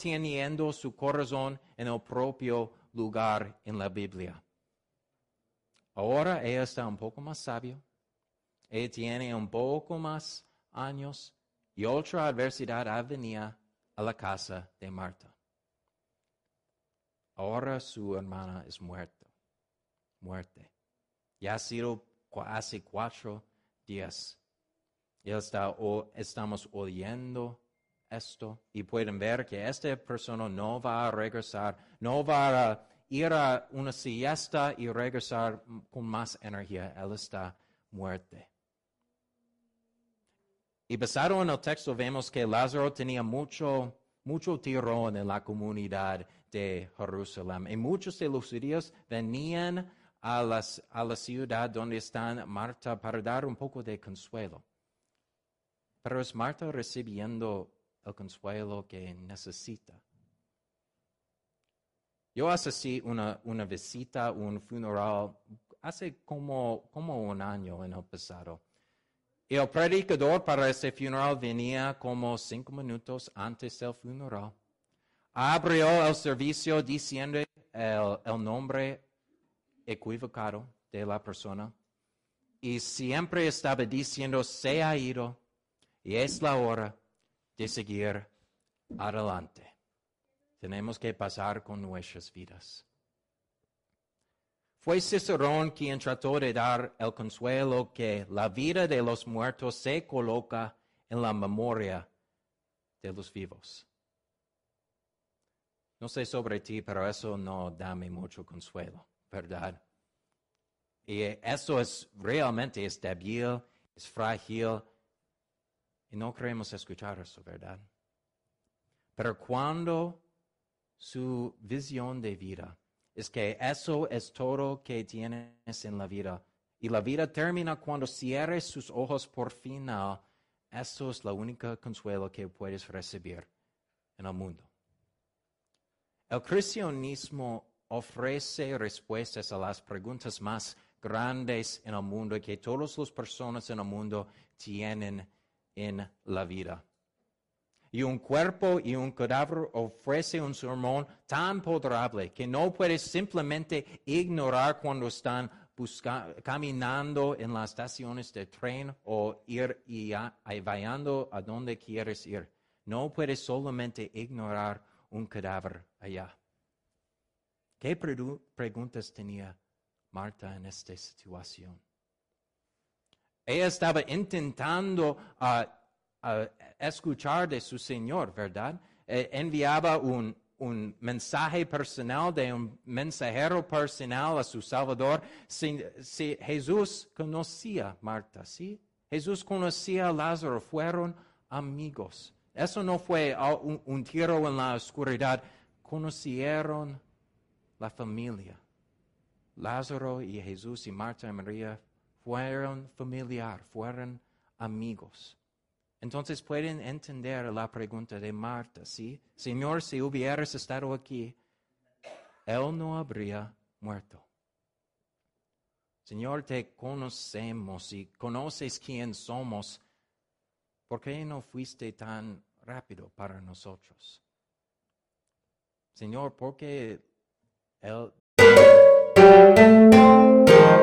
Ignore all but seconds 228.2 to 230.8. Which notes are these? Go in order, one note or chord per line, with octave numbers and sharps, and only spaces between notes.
A#3 B3
C#5
F#3 G3 G4
A3
C4
D#3 F3 G#3